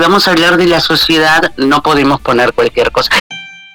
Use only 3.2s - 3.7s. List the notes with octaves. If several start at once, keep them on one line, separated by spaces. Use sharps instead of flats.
G5